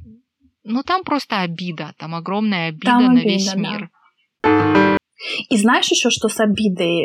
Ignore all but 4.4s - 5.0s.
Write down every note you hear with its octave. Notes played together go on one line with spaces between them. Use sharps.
G#2 A4
D#3
G3